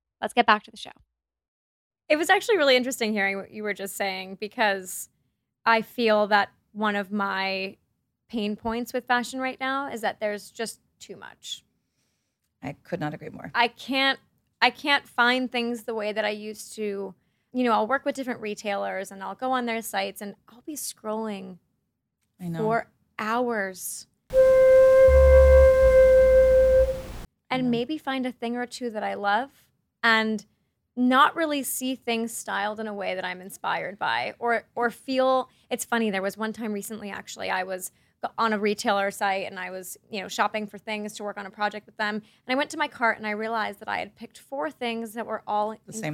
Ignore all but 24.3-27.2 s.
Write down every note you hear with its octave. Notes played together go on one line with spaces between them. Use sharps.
C5
C#2
A#1